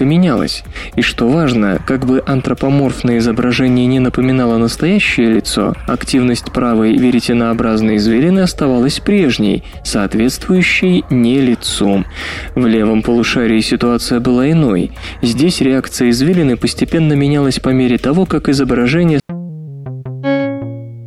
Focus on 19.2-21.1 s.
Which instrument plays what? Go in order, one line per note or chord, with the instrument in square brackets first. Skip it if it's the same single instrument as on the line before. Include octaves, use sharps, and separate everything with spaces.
[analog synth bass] F3
D#3
C#3
C3
C3
[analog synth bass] C#3 [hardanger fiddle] C#4
[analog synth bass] A#2
A#2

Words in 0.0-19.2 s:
менялась. И что важно, как бы антропоморфное изображение не напоминало настоящее лицо, активность правой веретенообразной извилины оставалась прежней, соответствующей не лицу. В левом полушарии ситуация была иной. Здесь реакция извилины постепенно менялась по мере того, как изображение